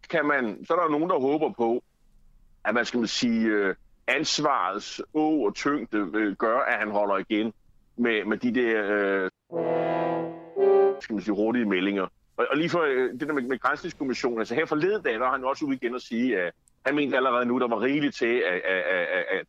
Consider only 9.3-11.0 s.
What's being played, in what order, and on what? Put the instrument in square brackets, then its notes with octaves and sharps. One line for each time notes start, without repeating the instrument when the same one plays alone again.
[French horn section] F2 B2 E3
C#3 G3 G#3 G4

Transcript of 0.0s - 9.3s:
kan man, så er der nogen, der håber på, at man skal man sige, øh, ansvarets å og tyngde vil gør, at han holder igen med, med de der, øh,